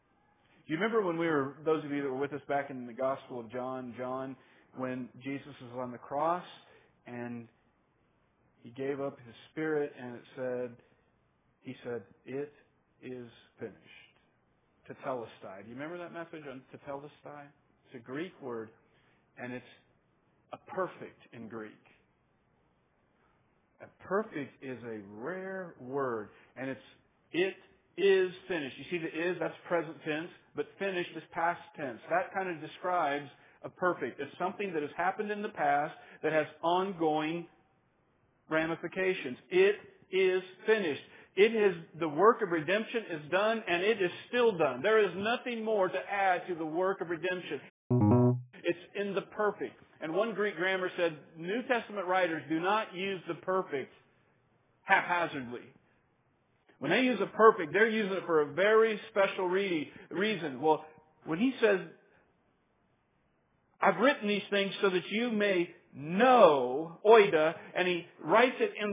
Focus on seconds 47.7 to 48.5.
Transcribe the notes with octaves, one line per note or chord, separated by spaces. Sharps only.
B2
G#2
B2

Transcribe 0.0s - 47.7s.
Do you remember when we were, those of you that were with us back in the Gospel of John, John, when Jesus was on the cross and he gave up his spirit and it said, he said, it is finished. Tetelestai. Do you remember that message on tetelestai? It's a Greek word and it's a perfect in Greek. A perfect is a rare word, and it's it is finished. You see the is, that's present tense, but finished is past tense. That kind of describes a perfect. It's something that has happened in the past that has ongoing ramifications. It is finished. It is, the work of redemption is done and it is still done. There is nothing more to add to the work of redemption.